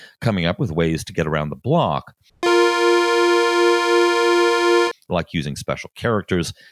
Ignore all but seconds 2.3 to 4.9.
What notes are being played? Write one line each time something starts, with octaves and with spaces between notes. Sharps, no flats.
F4 A#4